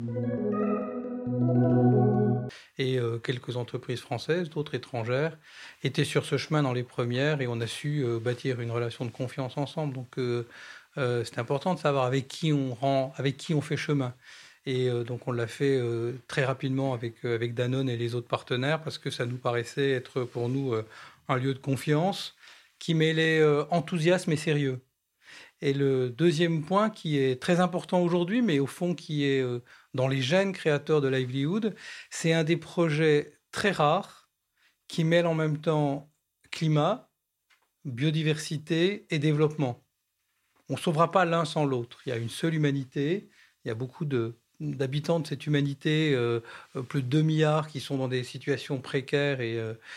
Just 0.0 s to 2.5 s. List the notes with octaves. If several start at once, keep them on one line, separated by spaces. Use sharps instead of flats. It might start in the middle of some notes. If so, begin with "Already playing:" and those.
Already playing: A#2
B4
B3
C#5
G#3
D#5
B3 E5
D#5
B3
B3
B2
E4
B3
F#4
E4
B2 F#4
G#3
B2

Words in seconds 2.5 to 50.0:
Et quelques entreprises françaises, d'autres étrangères, étaient sur ce chemin dans les premières et on a su bâtir une relation de confiance ensemble. Donc c'est important de savoir avec qui on rend, avec qui on fait chemin. Et euh, donc on l'a fait euh, très rapidement avec, euh, avec Danone et les autres partenaires parce que ça nous paraissait être pour nous un lieu de confiance qui mêlait enthousiasme et sérieux. Et le deuxième point qui est très important aujourd'hui, mais au fond qui est dans les gènes créateurs de Livelihood, c'est un des projets très rares qui mêle en même temps climat, biodiversité et développement. On ne sauvera pas l'un sans l'autre. Il y a une seule humanité, il y a beaucoup de d'habitants de cette humanité, euh, euh, plus de 2 milliards qui sont dans des situations précaires et euh,